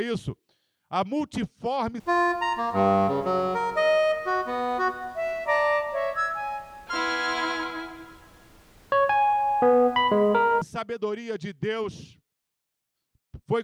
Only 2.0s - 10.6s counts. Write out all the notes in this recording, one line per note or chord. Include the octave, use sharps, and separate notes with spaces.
F4
A#5
A#3
G2
C#3
F#3
A#4
D#5
F#4
B3
F#4
E5
D5 A5 A#5 D6
C#5 E5
E6 G#6
G#5
B3 E4 G#5 C6 F6
C#5
G#5
B3
B5
G#3
A#4